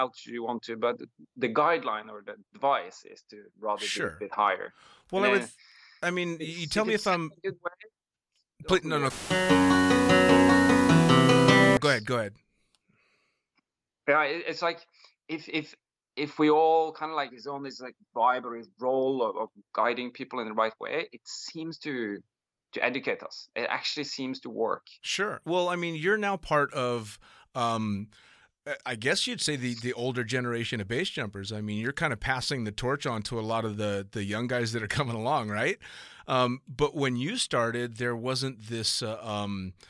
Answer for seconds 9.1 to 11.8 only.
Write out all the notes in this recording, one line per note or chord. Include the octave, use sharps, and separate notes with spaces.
F#3
F#2
F#4
B3
F#3
F#2
F#4
B3
E3
C3
B3
G3